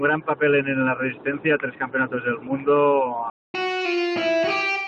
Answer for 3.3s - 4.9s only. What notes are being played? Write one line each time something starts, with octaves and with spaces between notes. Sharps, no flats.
F#4
F4
E4
F#4
G4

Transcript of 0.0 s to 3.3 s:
gran papel en, la resistencia, tres campeonatos del mundo